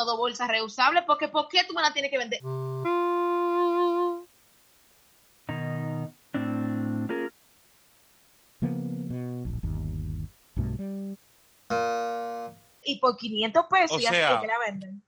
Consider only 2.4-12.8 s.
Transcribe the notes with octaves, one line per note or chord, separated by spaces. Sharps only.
C3
F4
B2 D#3 D#4
A2 C4 D4
A#3 C#4 F4 G#4 A#4
C#3 F3 A#3 B3
B2
D1 A#1
G1 D#2
B1 G2 B2 A3
G3
A#2